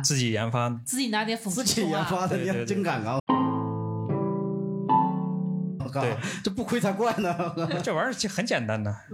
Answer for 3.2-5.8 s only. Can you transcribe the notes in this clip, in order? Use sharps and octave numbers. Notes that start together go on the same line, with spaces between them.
A2 E3 A3 C4 A#5 C6
C#3 E3 G3
D#3 F#3 A3 C4 A5 B5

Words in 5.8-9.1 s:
我靠，这不亏才怪呢。这玩意儿其实很简单的